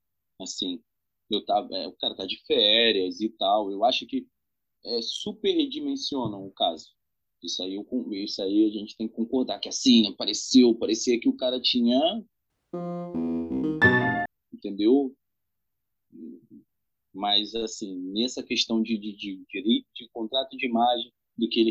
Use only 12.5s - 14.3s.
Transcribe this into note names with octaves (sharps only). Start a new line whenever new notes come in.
F3
E2
C2
D#3
F#2 B2 A6
F1 F5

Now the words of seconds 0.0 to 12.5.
Assim, eu tava, é, o cara tá de férias e tal. Eu acho que é, super redimensionam o caso. Isso aí, eu, isso aí a gente tem que concordar que assim, apareceu, parecia que o cara tinha,